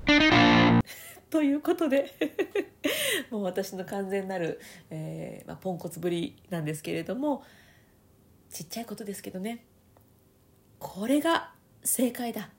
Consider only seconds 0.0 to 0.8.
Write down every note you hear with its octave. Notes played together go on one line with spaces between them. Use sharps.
D4
D#4
A#2 F3 A#3 D4 F4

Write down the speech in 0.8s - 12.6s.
ということでもう私の完全なる、えーまあ、ポンコツぶりなんですけれどもちっちゃいことですけどね。これが正解だ。